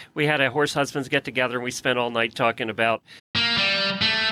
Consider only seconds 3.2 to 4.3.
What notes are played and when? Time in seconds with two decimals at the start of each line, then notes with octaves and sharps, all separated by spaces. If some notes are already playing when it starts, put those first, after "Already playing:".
3.36 A#3
3.58 G3
4.02 A3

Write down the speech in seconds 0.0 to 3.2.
we had a horse husbands get together, and we spent all night talking about